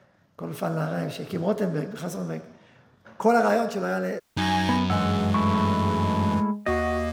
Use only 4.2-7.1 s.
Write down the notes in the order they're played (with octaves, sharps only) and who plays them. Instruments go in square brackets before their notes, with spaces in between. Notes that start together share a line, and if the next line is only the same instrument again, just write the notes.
[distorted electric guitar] F#2 [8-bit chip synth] D#4 A#6 [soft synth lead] G#5
[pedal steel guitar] B3
[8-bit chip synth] G2 E3 [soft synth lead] G#3 [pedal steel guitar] F#5 E6
[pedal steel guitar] A3 E4 C#6
[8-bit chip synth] D#2 A#3 [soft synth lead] F#4 [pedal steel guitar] D#5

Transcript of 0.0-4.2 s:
כל מפעל נהריים שהקים רוטנברג בחסרונברג. כל הרעיון שלו היה